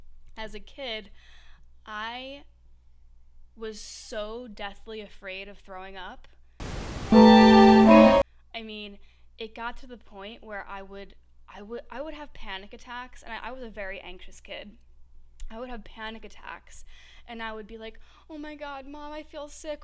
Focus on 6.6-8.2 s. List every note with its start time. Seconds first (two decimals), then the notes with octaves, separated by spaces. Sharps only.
7.12 A3 G4 A4 B4 A5 A#5
7.87 C4 D#4 C#5 E5 B5 D#7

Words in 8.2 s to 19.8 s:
I mean, it got to the point where I would I would I would have panic attacks and I, I was a very anxious kid. I would have panic attacks and I would be like, oh my God, mom, I feel sick.